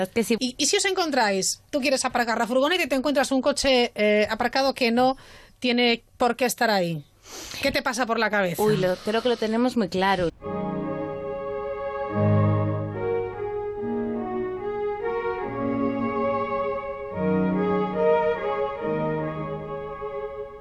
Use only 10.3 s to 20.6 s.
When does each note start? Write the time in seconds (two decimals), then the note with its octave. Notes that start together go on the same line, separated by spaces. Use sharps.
10.42 F#2 D#3 G#3 D#4 G#4 C#5
10.84 G#4 C#5
11.27 G#4 C#5
12.10 G#2 D#3 G#3 D#4
12.93 F#4 A#4
13.36 G#4
13.77 A#2 A#3 D#4 G#4
14.19 F#4
14.62 G#4
15.03 F#4 A#4
15.45 A#2 A#3 C#4 G#4 C#5
17.13 F#2 D#3 F#3 D#4 A#4 D#5
17.54 G#4 C#5
17.97 A#4 D#5
18.38 G#4 C#5
18.80 D#2 D#3 G#3 D#4 A#4 D#5
19.22 G#4 C#5
19.64 G#4 C#5